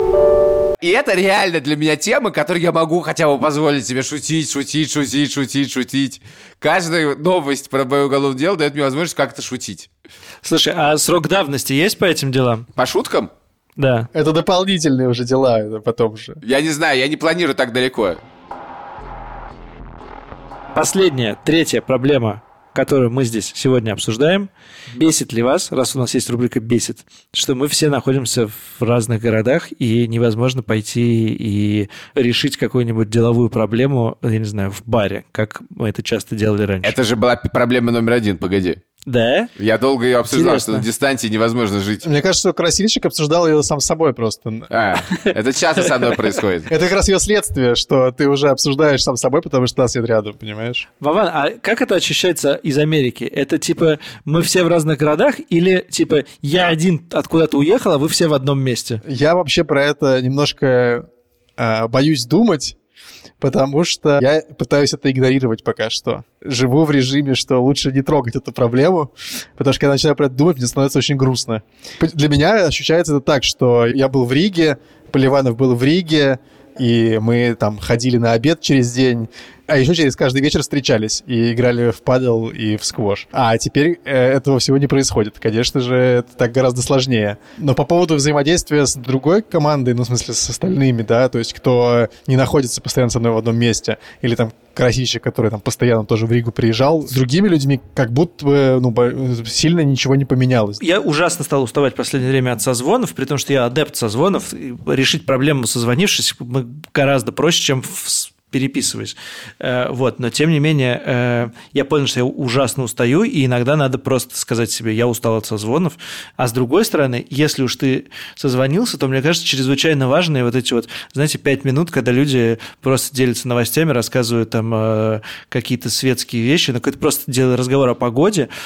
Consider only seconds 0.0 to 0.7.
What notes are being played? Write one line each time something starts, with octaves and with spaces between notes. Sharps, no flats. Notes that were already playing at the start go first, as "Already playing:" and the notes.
Already playing: F#4 G4 A4
D5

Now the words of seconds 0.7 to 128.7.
И это реально для меня тема, которую я могу хотя бы позволить себе шутить, шутить, шутить, шутить, шутить. Каждая новость про мое уголовное дело дает мне возможность как-то шутить. Слушай, а срок давности есть по этим делам? По шуткам? Да. Это дополнительные уже дела, это потом уже. Я не знаю, я не планирую так далеко. Последняя, третья проблема которую мы здесь сегодня обсуждаем. Бесит ли вас, раз у нас есть рубрика «Бесит», что мы все находимся в разных городах, и невозможно пойти и решить какую-нибудь деловую проблему, я не знаю, в баре, как мы это часто делали раньше. Это же была проблема номер один, погоди. Да? Я долго ее обсуждал, Интересно. что на дистанции невозможно жить. Мне кажется, что красильщик обсуждал ее сам с собой просто. А, это часто со мной происходит. Это как раз ее следствие, что ты уже обсуждаешь сам с собой, потому что нас нет рядом, понимаешь? Вован, а как это ощущается из Америки? Это типа мы все в разных городах или типа я один откуда-то уехал, а вы все в одном месте? Я вообще про это немножко э, боюсь думать, потому что я пытаюсь это игнорировать пока что. Живу в режиме, что лучше не трогать эту проблему, потому что когда я начинаю про это думать, мне становится очень грустно. Для меня ощущается это так, что я был в Риге, Поливанов был в Риге, и мы там ходили на обед через день, а еще через каждый вечер встречались и играли в падал и в сквош. А теперь э, этого всего не происходит. Конечно же, это так гораздо сложнее. Но по поводу взаимодействия с другой командой, ну, в смысле, с остальными, да, то есть кто не находится постоянно со мной в одном месте, или там Красильщик, который там постоянно тоже в Ригу приезжал, с другими людьми как будто бы ну, сильно ничего не поменялось. Я ужасно стал уставать в последнее время от созвонов, при том, что я адепт созвонов. Решить проблему созвонившись гораздо проще, чем в переписываюсь. Э, вот, но тем не менее, э, я понял, что я ужасно устаю, и иногда надо просто сказать себе, я устал от созвонов. А с другой стороны, если уж ты созвонился, то, мне кажется, чрезвычайно важные вот эти вот, знаете, пять минут, когда люди просто делятся новостями, рассказывают там э, какие-то светские вещи, но какой-то просто делают разговор о погоде,